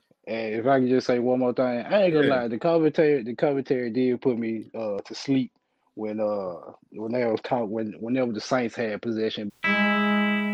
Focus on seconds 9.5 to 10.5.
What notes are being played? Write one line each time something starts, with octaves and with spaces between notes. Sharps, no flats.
G#3 E4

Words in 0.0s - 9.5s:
And if I can just say one more thing, I ain't gonna yeah. lie. The commentary, the commentary did put me uh, to sleep when uh when they was caught when whenever the Saints had possession.